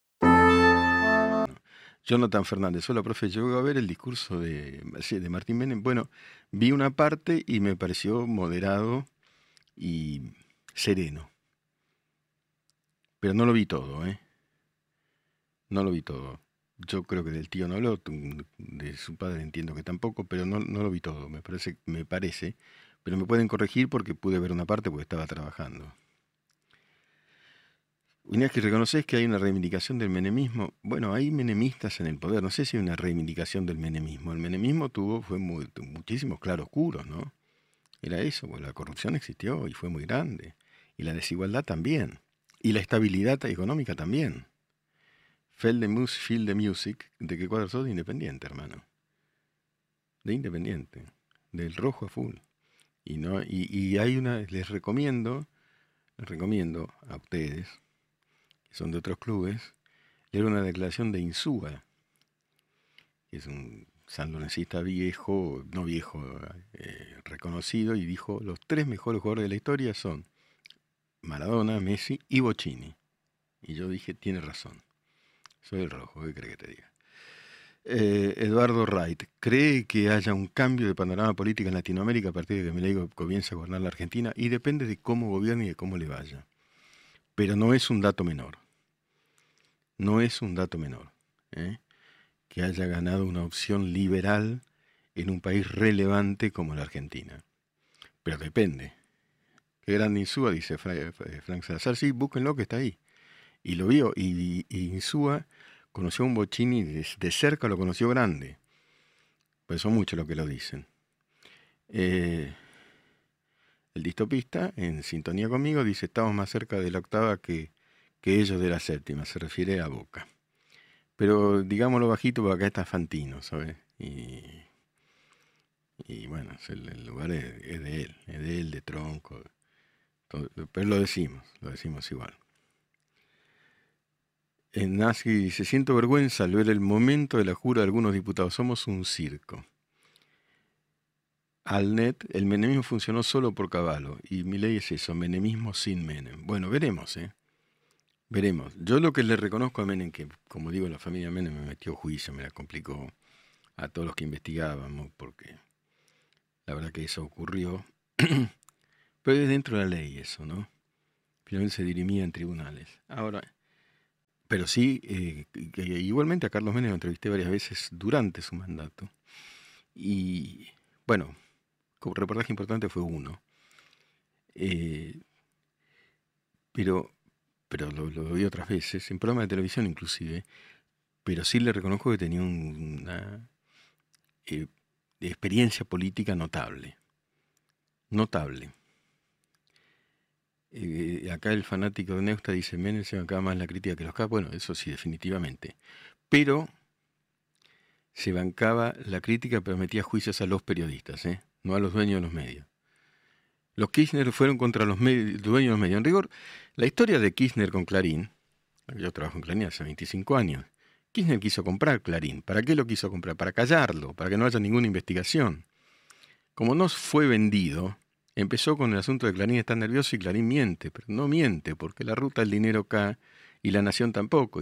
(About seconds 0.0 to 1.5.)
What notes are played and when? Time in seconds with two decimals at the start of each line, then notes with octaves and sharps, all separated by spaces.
0.22 F2 A4
0.49 A5
0.75 A5
1.01 A3
1.28 A3